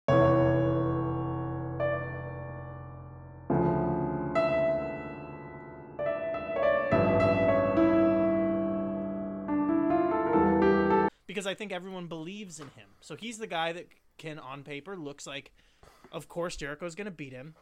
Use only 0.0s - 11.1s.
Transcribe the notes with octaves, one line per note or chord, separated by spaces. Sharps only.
F1 E2 E3 C#5
D5
D2 C#3 F3
E5
D5
E5
E5
C#5
D5
A1 G2 F3 E5
E5
C#5
E4
D4
E4
F4
A4
A#4
E2 E3 G3 A4
G4
A4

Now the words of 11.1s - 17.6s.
because I think everyone believes in him. So he's the guy that can, on paper, looks like, of course, Jericho's going to beat him.